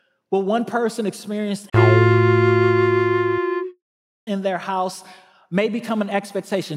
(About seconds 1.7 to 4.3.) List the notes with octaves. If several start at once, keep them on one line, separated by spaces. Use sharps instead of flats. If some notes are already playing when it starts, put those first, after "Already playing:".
A2 F4 F#4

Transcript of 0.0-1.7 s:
What one person experienced